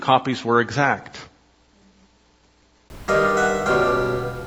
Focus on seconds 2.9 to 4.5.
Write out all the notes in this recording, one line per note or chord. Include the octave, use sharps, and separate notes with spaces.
G2 D#3 G3 D#5 F5
E5 F#5
C#2 B2 G3 F5 G5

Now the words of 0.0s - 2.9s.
copies were exact.